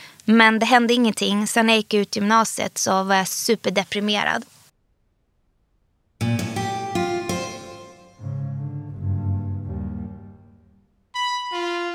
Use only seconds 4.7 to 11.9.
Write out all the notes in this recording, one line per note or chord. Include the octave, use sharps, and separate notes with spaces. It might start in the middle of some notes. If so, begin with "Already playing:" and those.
A#2
A2
G4
F4
C5
G#2 C#3
D3
F#1 G2
D#2 G3
B5
F4